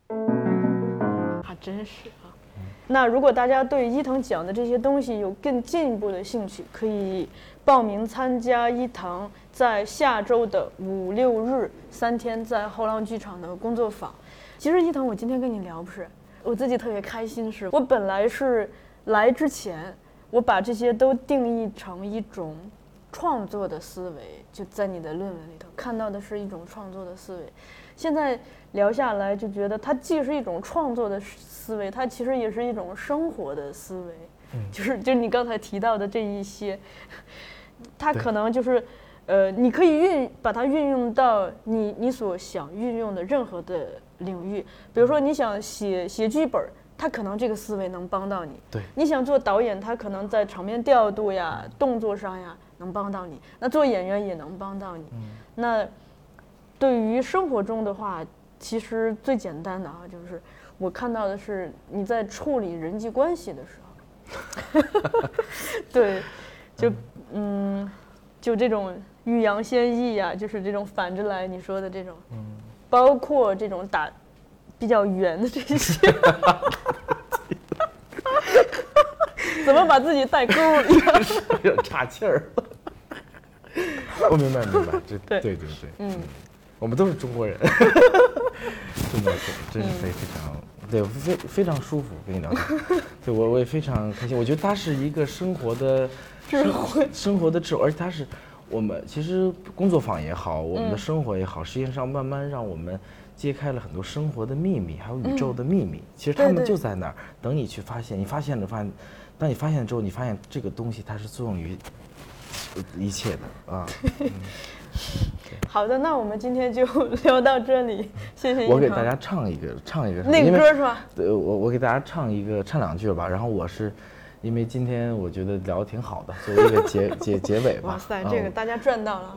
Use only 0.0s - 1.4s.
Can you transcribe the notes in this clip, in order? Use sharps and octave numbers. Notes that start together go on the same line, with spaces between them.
A3
B2
F#3
B2
A#3
G#2
F3